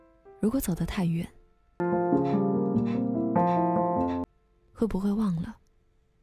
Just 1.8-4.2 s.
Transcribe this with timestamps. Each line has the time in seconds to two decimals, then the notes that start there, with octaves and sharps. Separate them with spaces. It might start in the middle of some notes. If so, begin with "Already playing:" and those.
Already playing: F3 F4
1.92 F3
2.12 C#3
2.33 G3
2.53 A#3
2.74 A#2
2.95 C4
3.15 E4
3.36 F3
3.56 E4
3.76 F3
3.96 F2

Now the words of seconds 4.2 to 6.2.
会不会忘了